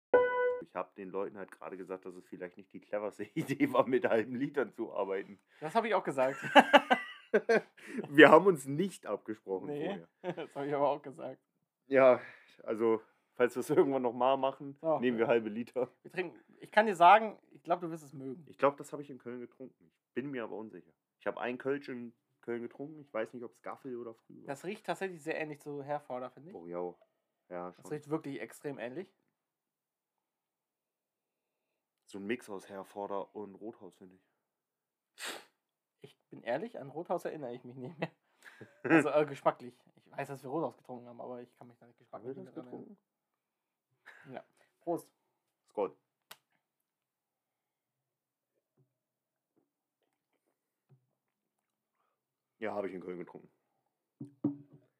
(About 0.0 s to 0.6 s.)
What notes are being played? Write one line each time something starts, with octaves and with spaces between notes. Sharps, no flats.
B4